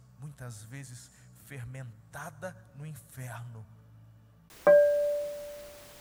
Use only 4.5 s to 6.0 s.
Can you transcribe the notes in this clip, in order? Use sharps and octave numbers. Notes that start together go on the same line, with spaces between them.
D5